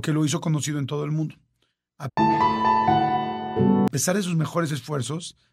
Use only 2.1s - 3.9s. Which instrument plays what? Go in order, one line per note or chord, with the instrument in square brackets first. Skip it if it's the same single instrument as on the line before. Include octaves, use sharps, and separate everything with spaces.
[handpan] D3 A3 E4 G4 [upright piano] A5
[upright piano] B5
A5
[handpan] D3 A3 E4 G4 [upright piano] F#5
[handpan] C#3 G3 B3 F#4 A4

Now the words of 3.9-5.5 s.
pesar de sus mejores esfuerzos,